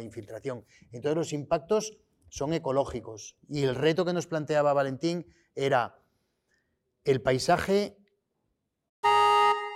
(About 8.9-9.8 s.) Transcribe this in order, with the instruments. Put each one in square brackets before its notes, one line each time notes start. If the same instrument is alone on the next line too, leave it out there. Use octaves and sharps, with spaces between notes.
[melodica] G#4 A#5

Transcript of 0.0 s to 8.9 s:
infiltración. Entonces los impactos son ecológicos y el reto que nos planteaba Valentín era ¿El paisaje